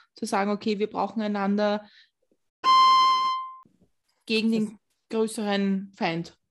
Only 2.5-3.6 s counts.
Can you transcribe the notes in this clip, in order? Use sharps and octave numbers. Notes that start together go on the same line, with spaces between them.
C6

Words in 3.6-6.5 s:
gegen den größeren Feind.